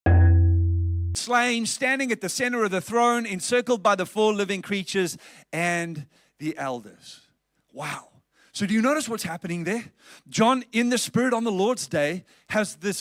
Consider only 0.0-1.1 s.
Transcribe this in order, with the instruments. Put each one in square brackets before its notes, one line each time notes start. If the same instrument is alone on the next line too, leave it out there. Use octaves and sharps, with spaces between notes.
[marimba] F2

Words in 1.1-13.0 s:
slain, standing at the center of the throne, encircled by the four living creatures and the elders. Wow. So, do you notice what's happening there? John, in the Spirit on the Lord's day, has this